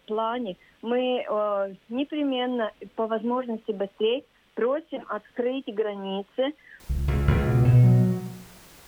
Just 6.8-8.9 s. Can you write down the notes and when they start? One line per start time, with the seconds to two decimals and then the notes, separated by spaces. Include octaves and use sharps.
6.89 C#2
7.08 C#2
7.27 C#2
7.46 B2
7.65 B2
7.84 F#3